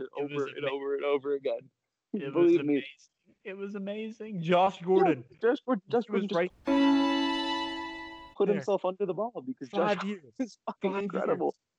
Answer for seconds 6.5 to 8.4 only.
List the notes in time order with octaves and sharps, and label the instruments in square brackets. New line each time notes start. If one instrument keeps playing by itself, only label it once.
[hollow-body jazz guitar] C#4 [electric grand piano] E4 [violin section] A5 B5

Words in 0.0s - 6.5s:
it, it over and over and over again. It Believe was me. It was amazing. Josh Gordon. Yeah, Josh, Josh Gordon just right